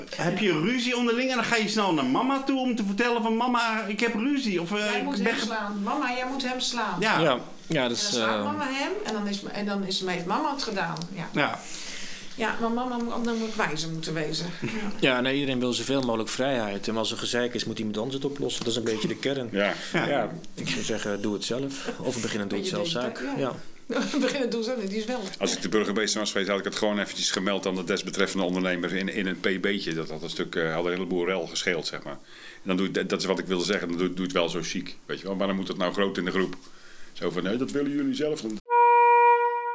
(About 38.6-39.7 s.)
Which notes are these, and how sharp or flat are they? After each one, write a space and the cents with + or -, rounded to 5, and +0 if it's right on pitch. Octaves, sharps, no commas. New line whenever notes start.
A#4 +40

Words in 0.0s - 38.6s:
heb je ruzie onderling. En dan ga je snel naar mama toe om te vertellen van... Mama, ik heb ruzie. Of eh, Jij ik moet ben hem slaan. Mama, jij moet hem slaan. Ja, ja. dat En dan is... slaat eh, mama hem en dan, is, en dan is, heeft mama het gedaan. Ja, ja. Ja maar mama moet dan moet wijzer moeten wezen. Ja. Ja, nee, iedereen wil zoveel mogelijk vrijheid. En als er gezeik is, moet iemand anders het oplossen. Dat is een beetje de kern. Ja. Ja, ik zou zeggen, doe het zelf. Of we beginnen doe het zelf zaak. Ja. beginnen doen ze die is wel. Als ik de burgemeester was geweest, had ik het gewoon eventjes gemeld aan de desbetreffende ondernemer in, in een pb'tje. Dat had een stuk, eh, had een heleboel rel gescheeld, zeg maar. En dan doe je, dat is wat ik wilde zeggen, dan doe, doe je het wel zo chic, weet je wel. Maar dan moet het nou groot in de groep. Van, nee, dat willen jullie zelf.